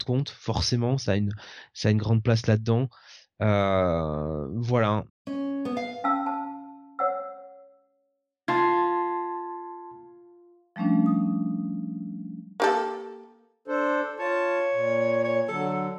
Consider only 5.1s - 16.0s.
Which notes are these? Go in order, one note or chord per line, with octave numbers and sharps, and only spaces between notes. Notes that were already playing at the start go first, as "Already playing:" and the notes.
C#4
B3
F5
C#4 F5 A5 E6
A5
C#5 F#5 E6
F4 A5 C6 G#6
F3 G3 A3 C#4 D4
D#6
A#3 G4 A4
D4 A4 C5
F4 C#5 A5
A#2
C#5
D3 F#3 A4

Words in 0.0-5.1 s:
compte forcément ça a une ça a une grande place là-dedans. Voilà.